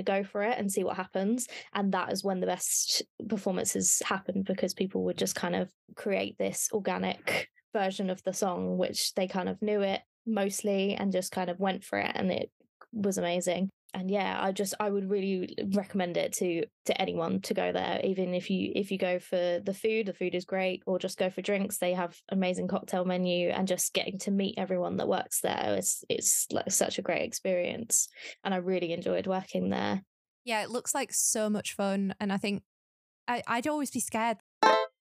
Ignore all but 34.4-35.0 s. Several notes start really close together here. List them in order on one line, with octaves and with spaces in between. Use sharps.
A4 C5 D#5 E5